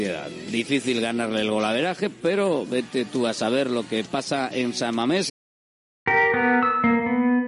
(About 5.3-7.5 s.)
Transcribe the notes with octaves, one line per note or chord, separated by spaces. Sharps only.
G4 A#4
B3 A#4
E6
A#3
B3